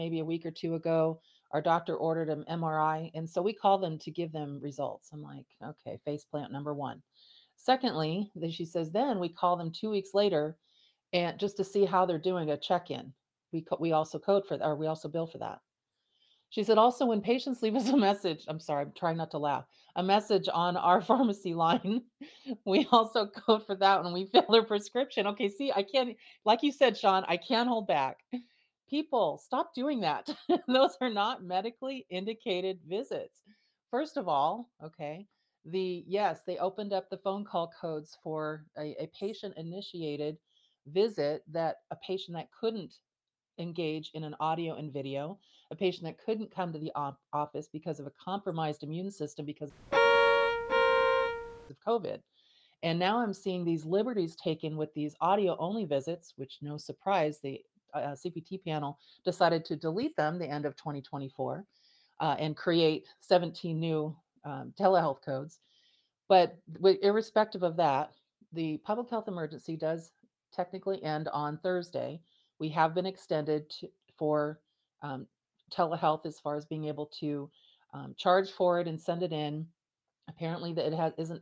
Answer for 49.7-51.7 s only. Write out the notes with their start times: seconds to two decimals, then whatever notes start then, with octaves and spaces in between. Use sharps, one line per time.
49.93 A#4 C#5
50.70 A#4 C5